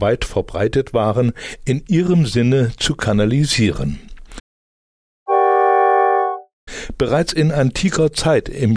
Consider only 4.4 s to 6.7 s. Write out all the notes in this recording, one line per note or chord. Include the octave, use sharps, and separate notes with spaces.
G4 A#4 D5 F#5 G5 C#6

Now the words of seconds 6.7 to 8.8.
Bereits in antiker Zeit im